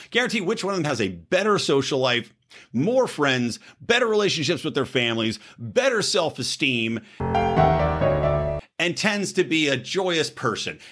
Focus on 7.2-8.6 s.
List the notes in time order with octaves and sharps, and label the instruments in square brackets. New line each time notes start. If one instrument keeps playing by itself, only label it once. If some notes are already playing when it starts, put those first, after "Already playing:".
Already playing: [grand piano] F1
F5 G5
D#2 D#3 E5 F#5
D5 E5
D2 C#5 D#5
D5 E5